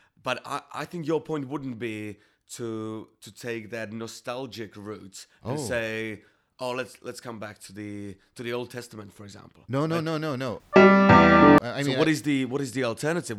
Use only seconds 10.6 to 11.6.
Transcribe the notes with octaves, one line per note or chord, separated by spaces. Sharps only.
G3 D5
E2
D3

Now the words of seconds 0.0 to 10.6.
But I, I think your point wouldn't be to to take that nostalgic route and Oh. say, oh, let's let's come back to the to the Old Testament, for example. No, no, no, no, no.